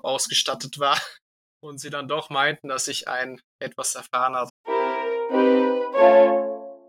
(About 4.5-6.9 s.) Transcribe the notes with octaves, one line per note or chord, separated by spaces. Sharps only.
C4 E4 G4 A#4
C4 D#4 G4 B4
A3 C#4 F4 A4 C#5